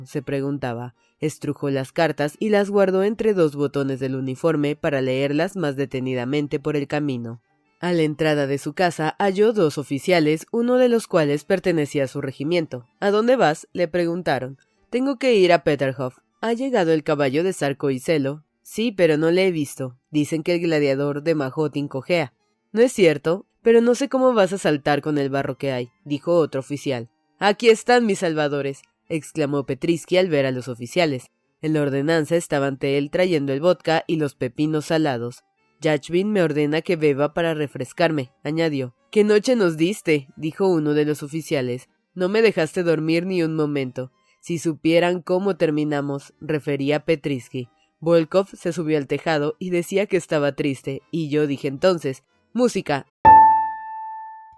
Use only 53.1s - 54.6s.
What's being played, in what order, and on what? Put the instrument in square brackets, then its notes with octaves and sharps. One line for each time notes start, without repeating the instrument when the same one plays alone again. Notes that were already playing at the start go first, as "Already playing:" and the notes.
[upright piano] A5